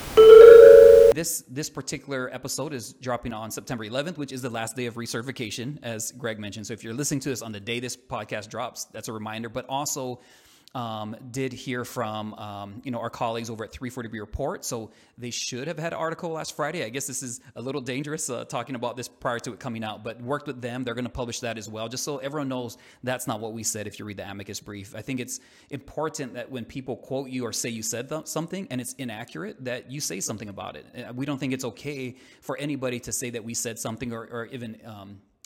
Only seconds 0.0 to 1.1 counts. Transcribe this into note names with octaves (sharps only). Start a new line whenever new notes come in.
A4
A#4
C#5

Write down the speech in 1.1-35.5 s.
this this particular episode is dropping on September 11th, which is the last day of recertification, as Greg mentioned. So if you're listening to this on the day this podcast drops, that's a reminder. But also um, did hear from um, you know our colleagues over at 340B Report. So they should have had an article last Friday. I guess this is a little dangerous uh, talking about this prior to it coming out, but worked with them. They're going to publish that as well, just so everyone knows that's not what we said. If you read the amicus brief, I think it's important that when people quote you or say you said th- something and it's inaccurate, that you say something about it. We don't think it's okay for anybody to say that we said something or, or even um,